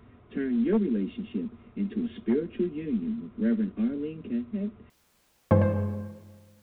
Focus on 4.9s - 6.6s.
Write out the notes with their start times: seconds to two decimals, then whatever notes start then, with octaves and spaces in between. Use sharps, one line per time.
5.51 G2 E3 G#3 C5
5.62 C5